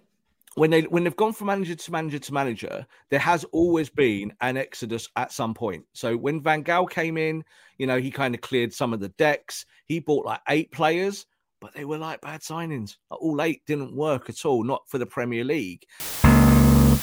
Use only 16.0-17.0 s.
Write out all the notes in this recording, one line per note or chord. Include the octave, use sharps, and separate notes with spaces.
C#2 A#3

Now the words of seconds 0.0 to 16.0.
when they when they've gone from manager to manager to manager, there has always been an exodus at some point. So when Van Gaal came in, you know, he kind of cleared some of the decks. He bought like eight players but they were like bad signings. All eight didn't work at all, not for the Premier League.